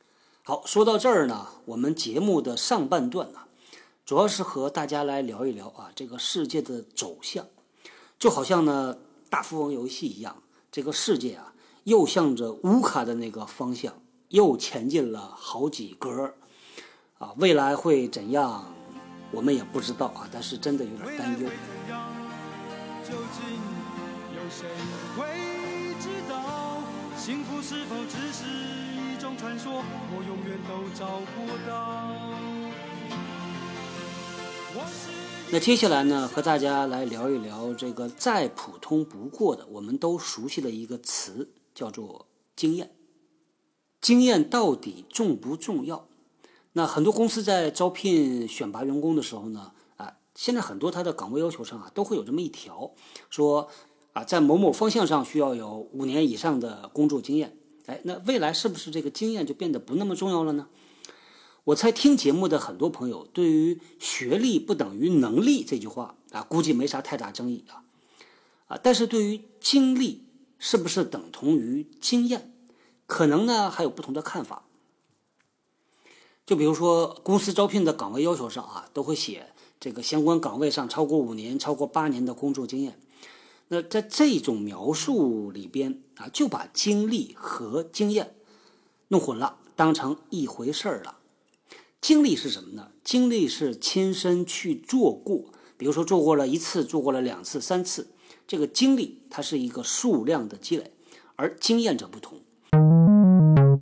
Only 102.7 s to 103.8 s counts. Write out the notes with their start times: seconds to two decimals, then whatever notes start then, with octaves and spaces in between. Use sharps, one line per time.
102.73 D#3
102.91 E3
103.07 G#3
103.23 F#3
103.40 D#3
103.57 C#3